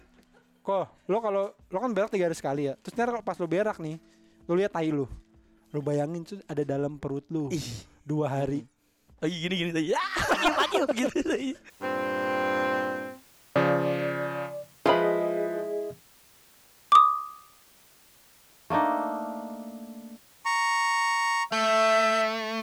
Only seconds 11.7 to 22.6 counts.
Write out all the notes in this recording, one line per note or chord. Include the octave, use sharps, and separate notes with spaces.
G2 A#2 C4
C#3 F3 D5
F3 G#3 E4 F4 G#4 B4 D#5 B5
D6 D#6
A3 A#3 D4 D#4
A#5 C#6
A3 E5 G6